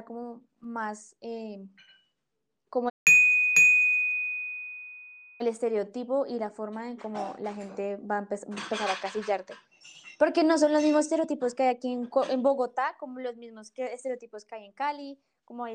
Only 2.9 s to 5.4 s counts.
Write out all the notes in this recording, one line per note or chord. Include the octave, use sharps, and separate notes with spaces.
D#7
D#7